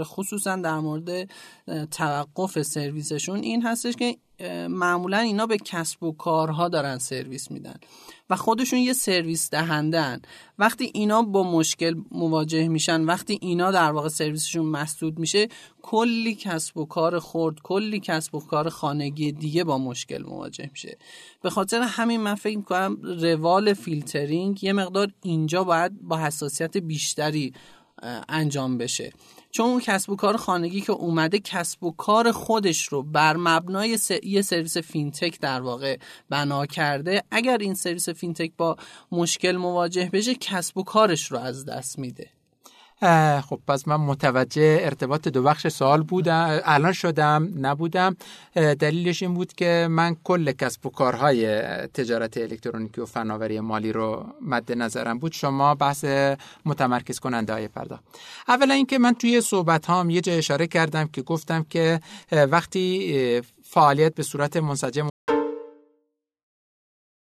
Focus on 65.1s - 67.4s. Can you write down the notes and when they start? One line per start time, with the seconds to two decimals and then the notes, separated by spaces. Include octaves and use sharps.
65.28 D4 A4 A#4 C5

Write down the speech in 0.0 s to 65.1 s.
خصوصا در مورد توقف سرویسشون این هستش که معمولا اینا به کسب و کارها دارن سرویس میدن و خودشون یه سرویس دهندن وقتی اینا با مشکل مواجه میشن وقتی اینا در واقع سرویسشون مسدود میشه کلی کسب و کار خرد کلی کسب و کار خانگی دیگه با مشکل مواجه میشه. به خاطر همین من فکر می‌کنم روال فیلترینگ یه مقدار اینجا باید با حساسیت بیشتری انجام بشه. چون اون کسب و کار خانگی که اومده کسب و کار خودش رو بر مبنای یه سرویس فینتک در واقع بنا کرده اگر این سرویس فینتک با مشکل مواجه بشه کسب و کارش رو از دست میده. خب پس من متوجه ارتباط دو بخش سوال بودم الان شدم نبودم. دلیلش این بود که من کل کسب و کارهای تجارت الکترونیکی و فناوری مالی رو مد نظرم بود. شما بحث متمرکز کننده های پرداخت اولا اینکه من توی صحبت هام یه جای اشاره کردم که گفتم که وقتی فعالیت به صورت منسجم